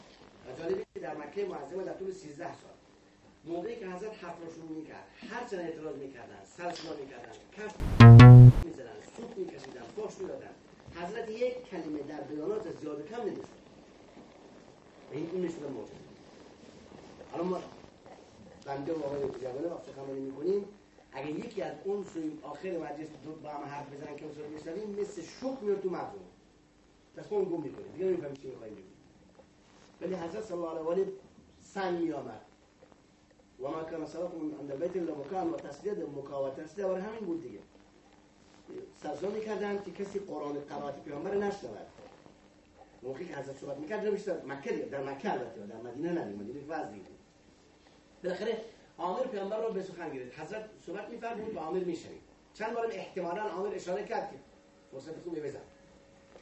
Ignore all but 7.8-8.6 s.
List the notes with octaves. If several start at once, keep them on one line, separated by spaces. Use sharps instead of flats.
A#2
B2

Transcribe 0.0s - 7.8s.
و جالبه که در مکه معظمه در طول 13 سال موقعی که حضرت حرف را شروع می‌کرد هر چند اعتراض می‌کردن سر صدا می‌کردن کف